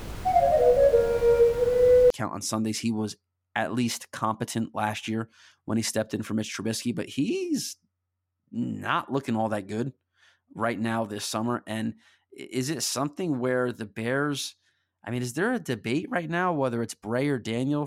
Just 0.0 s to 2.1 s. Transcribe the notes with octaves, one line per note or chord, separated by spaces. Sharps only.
F#5
F5
C#5
D#5
B4
C#5
A#4
B4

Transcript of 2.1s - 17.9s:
count on Sundays. He was at least competent last year when he stepped in for Mitch Trubisky, but he's not looking all that good right now this summer. And is it something where the Bears? I mean, is there a debate right now whether it's Bray or Daniel